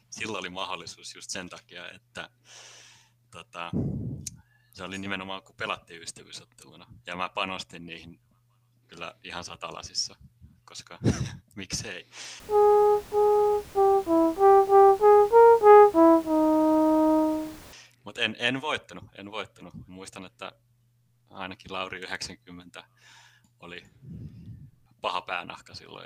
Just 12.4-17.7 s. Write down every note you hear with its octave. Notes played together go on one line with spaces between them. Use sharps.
G#4
G#4
G4
E4
G4
G4
G#4
A#4
G#4
E4
D#4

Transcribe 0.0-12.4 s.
silloin oli mahdollisuus just sen takia, että tota, se oli nimenomaan kun pelattiin ystävyysotteluna. Ja mä panostin niihin kyllä ihan satalasissa, koska miksei.